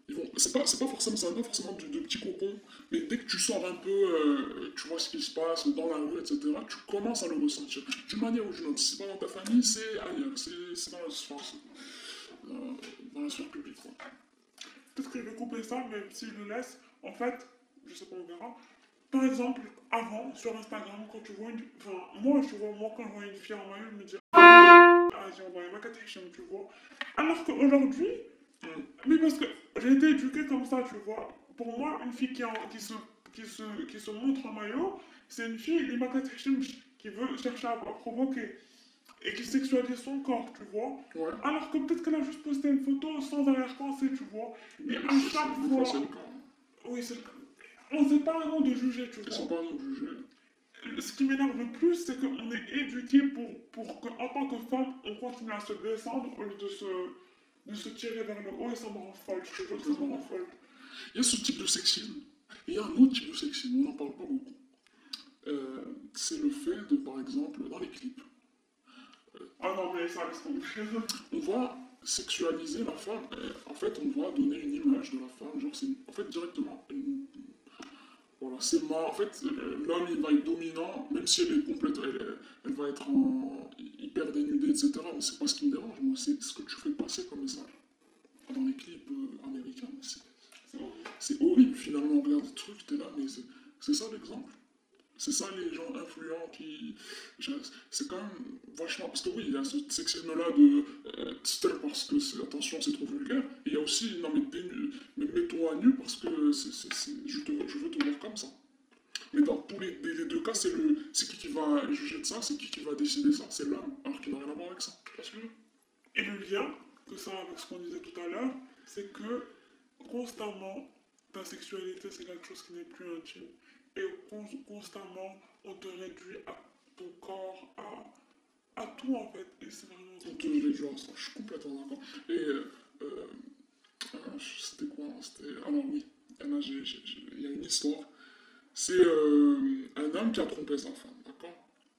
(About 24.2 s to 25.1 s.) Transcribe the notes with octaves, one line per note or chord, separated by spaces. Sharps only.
F4